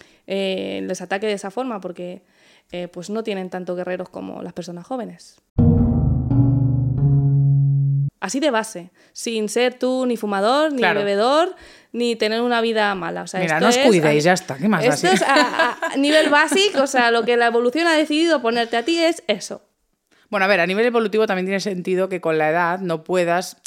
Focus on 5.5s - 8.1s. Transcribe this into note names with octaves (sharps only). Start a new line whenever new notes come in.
F#2 D#3 A#3 B3
A1 D#2 G#2 C3
D2 B2 C#4
C#3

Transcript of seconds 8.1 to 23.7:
Así de base, sin ser tú ni fumador, ni bebedor, ni tener una vida mala. O sea, Mira, no os cuidéis, ya está. ¿Qué más Esto es a, nivel básico, o sea, lo que la evolución ha decidido ponerte a ti es eso. Bueno, a ver, a nivel evolutivo también tiene sentido que con la edad no puedas